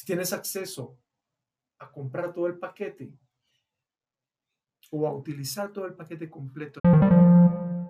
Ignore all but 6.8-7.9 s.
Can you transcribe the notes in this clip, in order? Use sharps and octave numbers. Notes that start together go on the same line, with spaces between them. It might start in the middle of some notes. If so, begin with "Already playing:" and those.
F3
D#3
G3
F3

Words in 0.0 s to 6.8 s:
tienes acceso a comprar todo el paquete o a utilizar todo el paquete completo